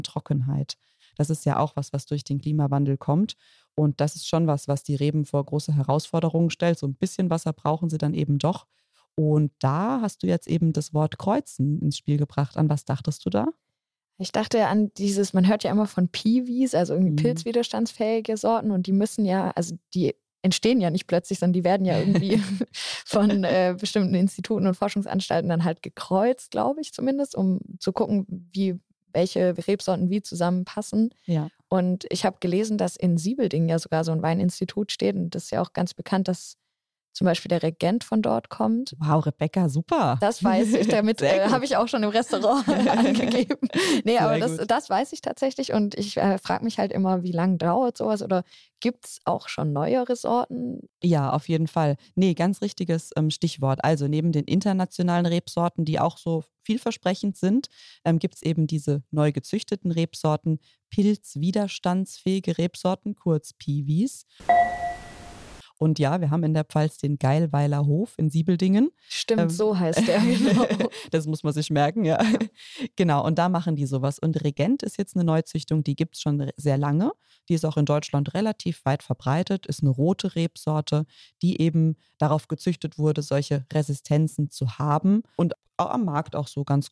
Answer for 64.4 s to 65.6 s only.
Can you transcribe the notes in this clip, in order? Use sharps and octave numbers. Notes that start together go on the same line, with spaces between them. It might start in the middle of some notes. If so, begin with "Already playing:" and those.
F5